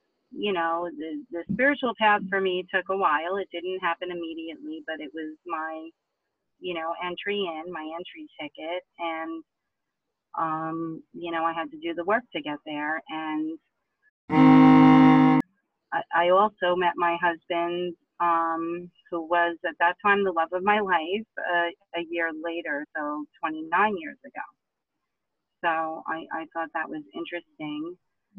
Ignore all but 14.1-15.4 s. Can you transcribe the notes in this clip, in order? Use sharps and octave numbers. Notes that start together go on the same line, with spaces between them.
D#3 C4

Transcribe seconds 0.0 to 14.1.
you know, the, the spiritual path for me took a while. It didn't happen immediately, but it was my, you know, entry in, my entry ticket. And, um, you know, I had to do the work to get there. And